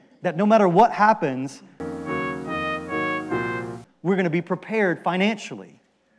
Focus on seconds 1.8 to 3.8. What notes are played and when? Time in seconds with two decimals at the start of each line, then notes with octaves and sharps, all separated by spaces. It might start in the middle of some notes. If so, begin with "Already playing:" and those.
Already playing: F2 D#3 A#3 C#4
2.06 D#2 C#3 F#3 A#3 C#5
2.47 F2 D#3 A#3 D#5
2.89 G#2 D#3 F#3 A#3 C#5
3.30 C2 A#2 F3 C4 F#4 C5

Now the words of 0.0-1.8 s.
that no matter what happens,